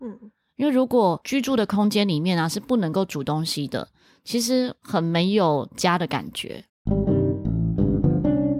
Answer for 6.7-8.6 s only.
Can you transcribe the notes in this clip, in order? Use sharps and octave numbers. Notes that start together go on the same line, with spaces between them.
G#1 G3
G2 C3 D#3 G3
A1
G#1 C#2 G2
G1 D3 F3 B3
C2 C#4 D4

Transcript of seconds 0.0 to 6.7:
嗯，因为如果居住的空间里面啊是不能够煮东西的。其实很没有家的感觉。